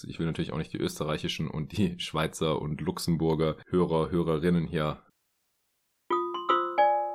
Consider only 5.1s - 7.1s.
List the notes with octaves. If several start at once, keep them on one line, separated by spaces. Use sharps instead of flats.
F4 D#6
C6
F4 C5 C6 D#6 E6
D5 G#5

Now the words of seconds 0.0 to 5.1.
Ich will natürlich auch nicht die österreichischen und die Schweizer und Luxemburger Hörer, Hörerinnen hier